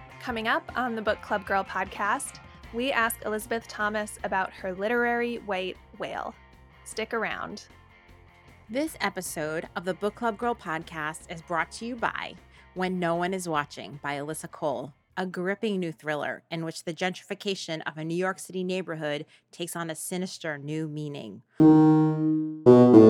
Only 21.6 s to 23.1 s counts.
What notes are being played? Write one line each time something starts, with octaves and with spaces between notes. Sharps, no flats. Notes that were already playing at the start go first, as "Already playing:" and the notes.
Already playing: D#3
B2
A2